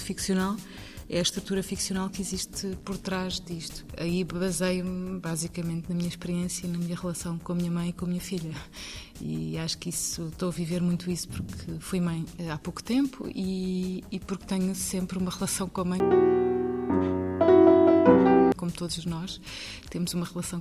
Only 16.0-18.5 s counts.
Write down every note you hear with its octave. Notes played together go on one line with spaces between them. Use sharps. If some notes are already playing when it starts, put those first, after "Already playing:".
Already playing: E2 B2 F#3 G4
F#4
F#2 F#3
E4
F#4
E4
E4
C2 C3 F#3 B4
G4